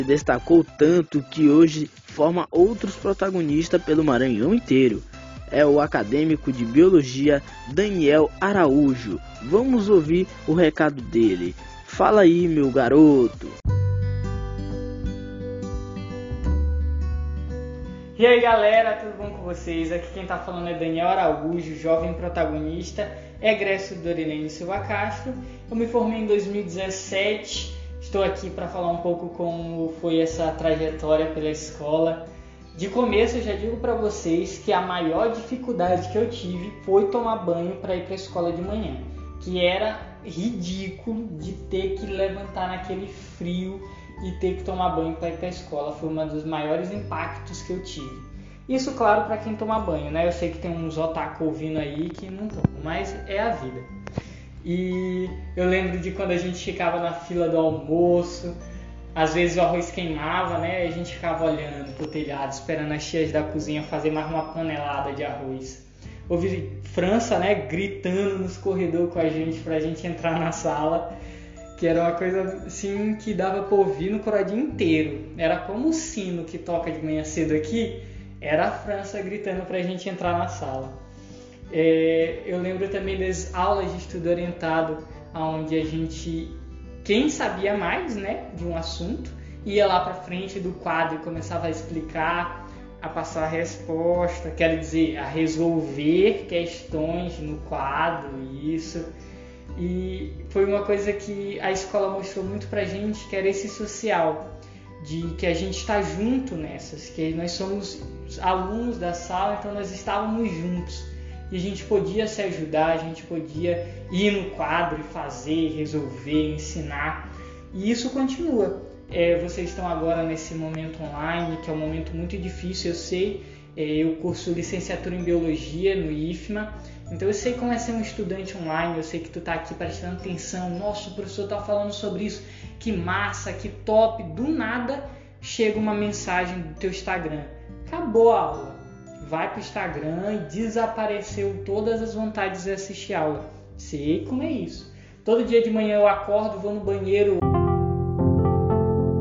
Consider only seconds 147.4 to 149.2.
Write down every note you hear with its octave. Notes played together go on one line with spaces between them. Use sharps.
G1 F2 C3 F3 G4
F4
G4
G1 F2 C3 F3
A4
G4
A3 A4
C3 F3